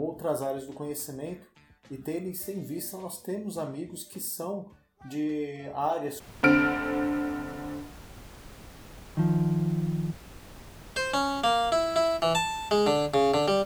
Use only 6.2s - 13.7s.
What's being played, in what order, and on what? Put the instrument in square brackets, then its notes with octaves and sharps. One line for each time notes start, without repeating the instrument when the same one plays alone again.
[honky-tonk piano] F1 D3 C4 F6 D7
[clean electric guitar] D#3 F3
[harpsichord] C5
C#4
A#3
E4
E4
E3
A5
G#3
D3
C#3
D3
G3